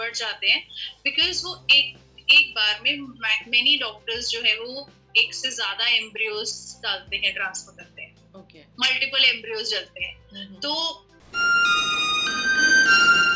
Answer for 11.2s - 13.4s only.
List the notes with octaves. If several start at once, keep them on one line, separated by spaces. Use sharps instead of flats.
F6
D#6
D#6
G6
G6
F6